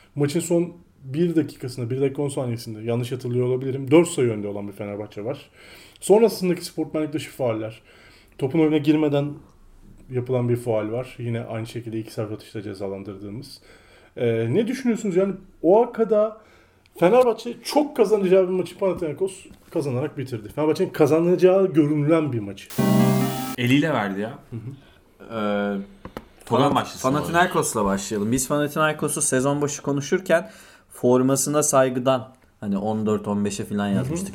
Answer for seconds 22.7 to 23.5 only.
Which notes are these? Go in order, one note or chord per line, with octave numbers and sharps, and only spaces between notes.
C3 G3 A3 C4 D#4
A#3
C4